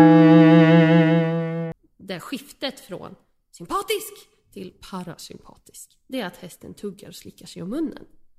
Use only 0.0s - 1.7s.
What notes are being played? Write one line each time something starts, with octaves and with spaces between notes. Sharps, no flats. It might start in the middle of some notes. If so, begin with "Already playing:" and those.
Already playing: E3 D#4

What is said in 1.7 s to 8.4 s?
det skiftet från sympatisk till parasympatisk. Det är att hästen tuggar och slickar sig om munnen.